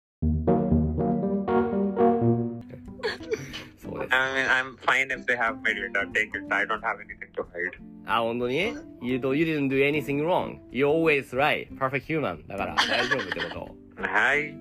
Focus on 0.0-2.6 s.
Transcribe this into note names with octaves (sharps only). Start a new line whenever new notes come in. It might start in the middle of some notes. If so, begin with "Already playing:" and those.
D#2
D#3 F#3 A#3
D#2
D#3 F#3 A#3
G3
A#3 F#4 A#4
G3
A#3 F#4 A#4
A#2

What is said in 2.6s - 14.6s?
そうです。I mean, I'm fine if they have my data. Take it. I don't have anything to hide. あ、本当に ?You, do, you didn't do anything wrong. You're always right. Perfect human. だから大丈夫ってこはい。